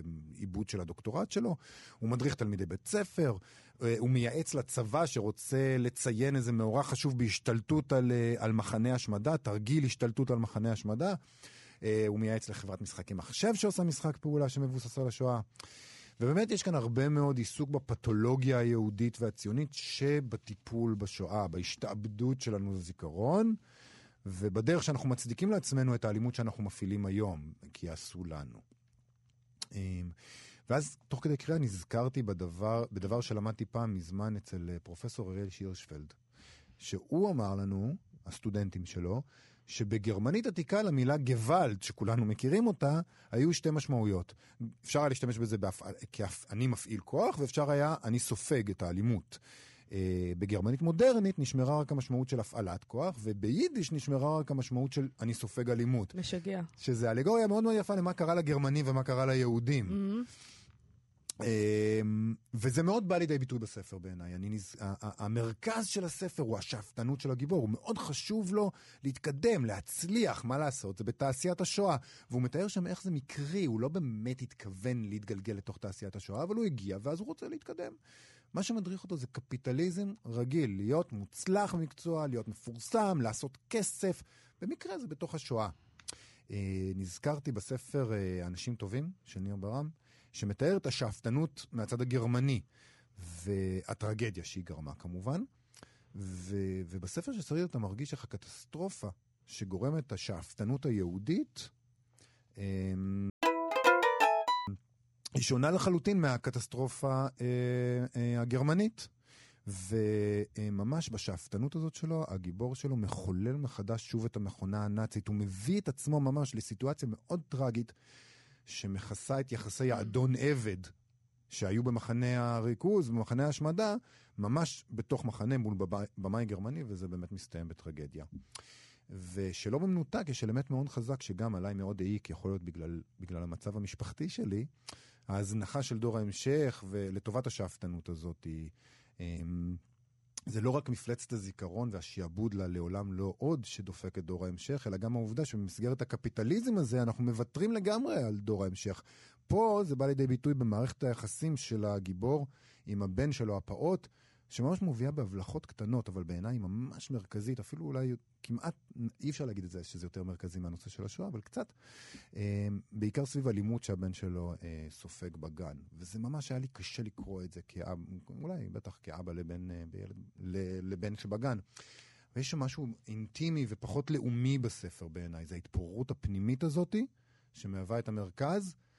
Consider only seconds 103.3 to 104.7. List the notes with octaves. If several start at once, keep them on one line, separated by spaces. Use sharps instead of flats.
E4 B4
G#4 C5
F4 B4 C5
A#4 B4 D5
A4 E5 G5 G#5
B5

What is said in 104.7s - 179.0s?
היא שונה לחלוטין מהקטסטרופה אה, אה, הגרמנית. וממש בשאפתנות הזאת שלו, הגיבור שלו מחולל מחדש שוב את המכונה הנאצית. הוא מביא את עצמו ממש לסיטואציה מאוד טרגית, שמכסה את יחסי האדון-עבד שהיו במחנה הריכוז, במחנה ההשמדה, ממש בתוך מחנה מול במאי גרמני, וזה באמת מסתיים בטרגדיה. ושלא במנותק, יש אלמנט מאוד חזק שגם עליי מאוד העיק, יכול להיות בגלל, בגלל המצב המשפחתי שלי, ההזנחה של דור ההמשך, ולטובת השאפתנות הזאת, היא, אמ, זה לא רק מפלצת הזיכרון והשעבוד לה לעולם לא עוד שדופק את דור ההמשך, אלא גם העובדה שבמסגרת הקפיטליזם הזה אנחנו מוותרים לגמרי על דור ההמשך. פה זה בא לידי ביטוי במערכת היחסים של הגיבור עם הבן שלו הפעוט, שממש מובילה בהבלחות קטנות, אבל בעיניי היא ממש מרכזית, אפילו אולי כמעט, אי אפשר להגיד את זה שזה יותר מרכזי מהנושא של השואה, אבל קצת, אה, בעיקר סביב אלימות שהבן שלו אה, סופג בגן. וזה ממש היה לי קשה לקרוא את זה כאב, אולי בטח כאבא לבן, אה, בילד, לבן שבגן. ויש שם משהו אינטימי ופחות לאומי בספר בעיניי, זה ההתפוררות הפנימית הזאתי, שמהווה את המרכז.